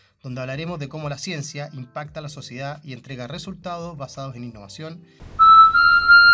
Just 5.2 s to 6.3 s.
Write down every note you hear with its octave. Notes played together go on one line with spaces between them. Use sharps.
E6
F6
F6